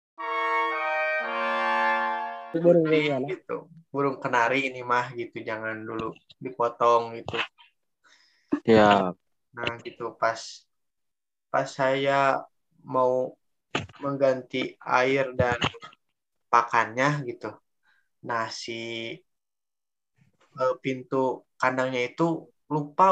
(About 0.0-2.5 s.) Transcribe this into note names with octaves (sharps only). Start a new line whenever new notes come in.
E4 A#4 A#5 C#6
D#5 G5
A#3 F4 C#5 G5 A5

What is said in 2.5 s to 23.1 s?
burung, burung, burung, gitu. Burung kenari ini mah gitu, jangan dulu dipotong gitu. Ya, Nah, gitu pas pas saya mau mengganti air dan pakannya gitu. Nah, si eh, pintu kandangnya itu lupa